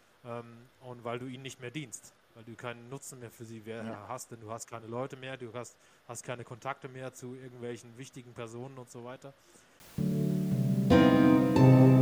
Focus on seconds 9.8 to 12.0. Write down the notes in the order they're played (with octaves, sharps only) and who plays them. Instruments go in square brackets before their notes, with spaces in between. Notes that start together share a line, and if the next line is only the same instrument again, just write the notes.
[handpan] D3 F#3 A3
C3 G3
[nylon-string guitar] B3 C4 D#4 [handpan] E4 F5
[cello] C3 [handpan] E3 G#4 D#5 [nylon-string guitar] A5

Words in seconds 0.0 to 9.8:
ähm, und weil du ihnen nicht mehr dienst, weil du keinen Nutzen mehr für sie ja. hast, denn du hast keine Leute mehr, du hast, hast keine Kontakte mehr zu irgendwelchen wichtigen Personen und so weiter.